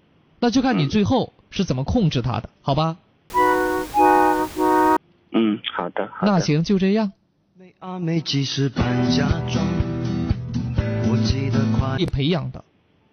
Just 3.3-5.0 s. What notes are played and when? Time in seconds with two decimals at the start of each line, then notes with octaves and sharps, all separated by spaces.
3.32 D#4 F#4 B4 B5
3.94 D#4 F#4 B4 G#5
4.54 D#4 F#4 B4